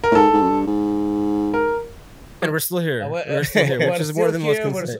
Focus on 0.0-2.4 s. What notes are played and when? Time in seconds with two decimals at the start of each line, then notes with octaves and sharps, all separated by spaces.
0.04 A#4
0.11 A2
0.15 G#2 A4
0.33 G#2
0.42 F#2
0.50 G2
0.67 G#2
1.54 A#4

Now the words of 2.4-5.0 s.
and we're still here. Uh, We're still here, which we're is more still than most here. can we're, say.